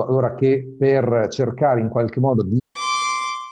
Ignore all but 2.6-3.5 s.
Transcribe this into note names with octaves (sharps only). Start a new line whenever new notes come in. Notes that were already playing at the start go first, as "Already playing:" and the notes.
C6 D6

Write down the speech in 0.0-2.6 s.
allora che per cercare in qualche modo di